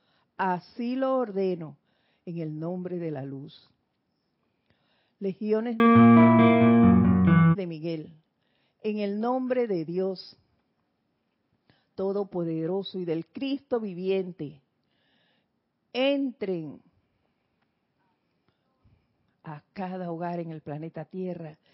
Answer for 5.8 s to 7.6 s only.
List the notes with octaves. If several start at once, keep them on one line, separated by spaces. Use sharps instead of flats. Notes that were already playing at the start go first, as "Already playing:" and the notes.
Already playing: A#3
A#2
E4
A#3
A#2
F#2
F#2
E3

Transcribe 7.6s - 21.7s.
de Miguel, en el nombre de Dios Todopoderoso y del Cristo viviente, entren a cada hogar en el planeta Tierra